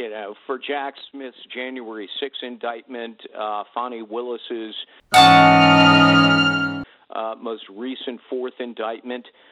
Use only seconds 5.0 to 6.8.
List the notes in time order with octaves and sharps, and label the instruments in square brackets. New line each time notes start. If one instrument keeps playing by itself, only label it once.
[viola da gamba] G#2 E3 C#4 [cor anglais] D#5 [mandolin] F#5 A5 C#6 [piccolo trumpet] F6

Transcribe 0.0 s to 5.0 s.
You know, for Jack Smith's January 6 indictment, uh, Fani Willis's